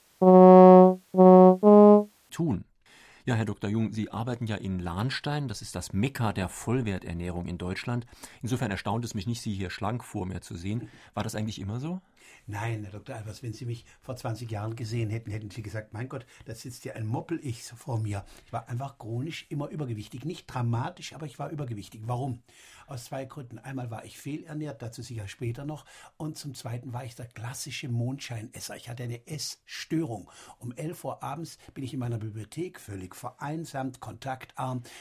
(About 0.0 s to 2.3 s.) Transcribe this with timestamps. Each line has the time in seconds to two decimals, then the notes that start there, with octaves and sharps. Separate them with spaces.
0.22 F#3
1.16 F#3
1.63 G#3